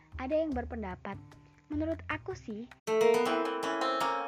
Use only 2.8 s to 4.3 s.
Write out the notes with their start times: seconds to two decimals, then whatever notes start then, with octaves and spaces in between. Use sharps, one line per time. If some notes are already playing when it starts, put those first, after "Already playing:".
2.87 A3
3.01 A#3
3.14 B3
3.25 E3 C4
3.45 E3
3.63 E3 C#4
3.81 C4
4.00 A#3 C#4